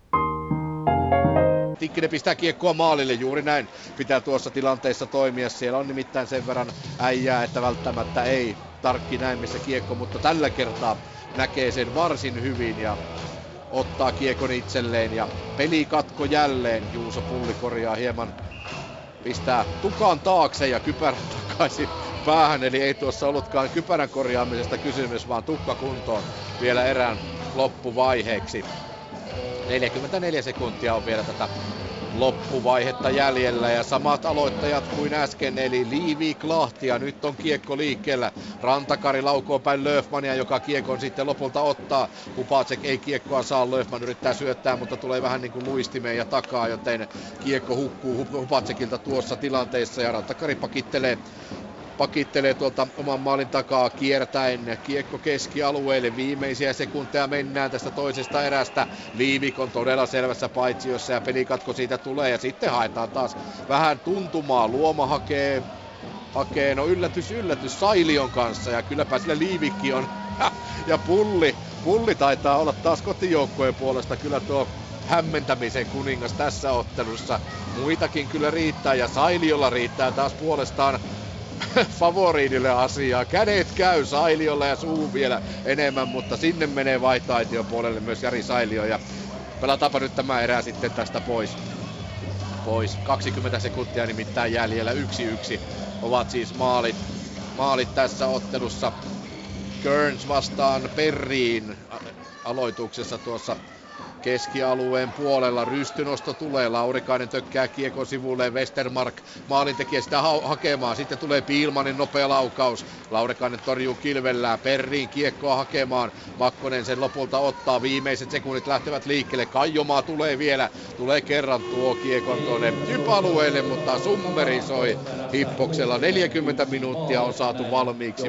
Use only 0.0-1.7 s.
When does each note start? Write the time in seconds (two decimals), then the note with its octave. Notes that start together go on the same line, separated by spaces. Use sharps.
0.13 D#2 C6 D#6
0.51 D#3
0.87 F1 F5 G#5
1.12 C#5 F5
1.24 D#3
1.36 C5 D#5